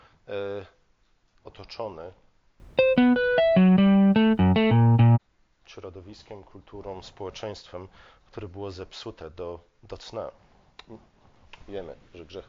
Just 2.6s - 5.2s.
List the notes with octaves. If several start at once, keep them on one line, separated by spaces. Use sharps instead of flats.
C5
B3
B4
E5
F#3
G3
A3
F#2
A3
A#2
A#2